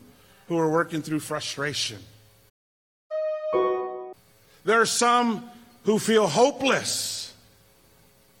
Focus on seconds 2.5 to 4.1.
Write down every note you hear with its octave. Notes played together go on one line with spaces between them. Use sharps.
D#5
F#4 B4 C#6